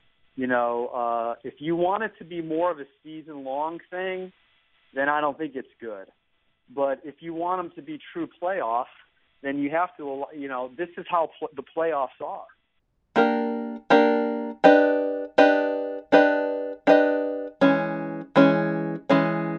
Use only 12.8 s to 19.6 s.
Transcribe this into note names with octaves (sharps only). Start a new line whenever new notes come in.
A#3 D4 G4 A#4
A#3 D4 G4 A#4
D4 G4 B4 D#5
D4 G4 B4 D#5
D4 G4 B4 D#5
D4 G4 B4 D#5
E3 G#3 C#4
E3 G#3 C#4
E3 G#3 C#4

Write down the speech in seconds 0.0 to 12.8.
you know, uh, if you want it to be more of a season long thing, then I don't think it's good. But if you want them to be true playoffs, then you have to, you know, this is how pl- the playoffs are